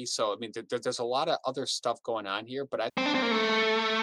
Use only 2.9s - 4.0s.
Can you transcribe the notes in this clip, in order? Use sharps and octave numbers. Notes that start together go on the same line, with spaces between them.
C4
D4
C4
A#3
A3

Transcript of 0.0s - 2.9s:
So I mean, there, there's a lot of other stuff going on here, but I